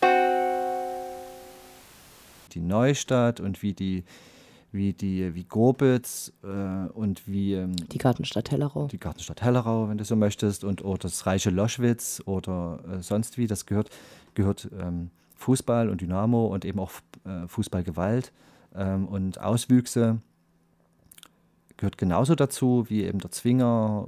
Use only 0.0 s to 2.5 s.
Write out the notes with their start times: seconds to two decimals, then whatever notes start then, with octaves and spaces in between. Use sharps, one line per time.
0.02 C4 F#4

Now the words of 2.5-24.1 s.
die Neustadt und wie die wie die wie Gobitz äh, und wie ähm, die Gartenstadt Hellerau. Die Gartenstadt Hellerau, wenn du so möchtest, und oder das reiche Loschwitz oder äh, sonst wie. Das gehört gehört ähm, Fußball und Dynamo und eben auch äh, Fußballgewalt ähm, und Auswüchse gehört genauso dazu wie eben der Zwinger